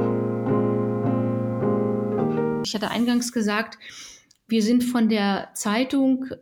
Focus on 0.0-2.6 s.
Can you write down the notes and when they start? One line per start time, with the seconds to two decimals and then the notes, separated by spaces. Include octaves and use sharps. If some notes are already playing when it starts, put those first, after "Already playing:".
Already playing: A#2 G#3 C4 A#4
0.46 A#2 G#3 C4
1.03 A#2 G#3 C4
1.60 A#2 G#3 C4 G4
2.12 G#4
2.18 D#3 A#3 G4
2.37 A#4